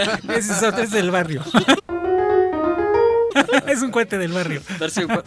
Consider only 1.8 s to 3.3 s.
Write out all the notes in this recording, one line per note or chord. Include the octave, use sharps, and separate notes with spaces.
F4
F#4
G#4
F#4
D#4
F4
G#4
A#4
A#4